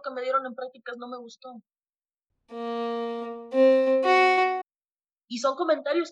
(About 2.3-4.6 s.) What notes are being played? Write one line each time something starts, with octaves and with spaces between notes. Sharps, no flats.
A#3
C4
F#4